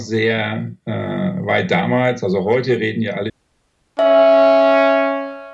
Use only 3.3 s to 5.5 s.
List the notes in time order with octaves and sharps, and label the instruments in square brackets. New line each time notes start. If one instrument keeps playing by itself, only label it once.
[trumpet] C#4 [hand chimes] E5